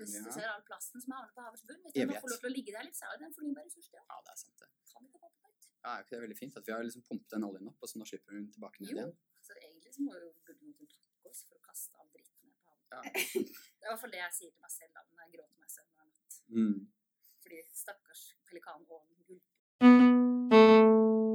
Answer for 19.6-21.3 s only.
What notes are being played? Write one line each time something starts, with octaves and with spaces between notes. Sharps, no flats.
B3
A3